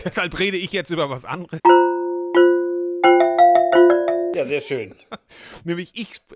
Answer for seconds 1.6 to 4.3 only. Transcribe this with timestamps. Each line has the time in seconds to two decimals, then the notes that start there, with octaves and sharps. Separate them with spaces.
1.65 F4 C5 A#5
2.35 F4 C5
3.04 F4 C5 G5
3.20 E5
3.39 F5
3.55 E5
3.72 F4 C5 E5
3.90 D5
4.08 E5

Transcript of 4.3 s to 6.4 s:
Ja, sehr schön. Nämlich ich,